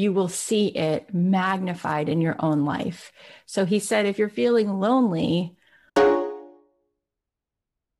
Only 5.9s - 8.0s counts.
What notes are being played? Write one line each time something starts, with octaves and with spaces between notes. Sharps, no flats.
D4 F4 G#4 C#5 F#5 A#5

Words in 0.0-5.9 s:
you will see it magnified in your own life. So he said, if you're feeling lonely,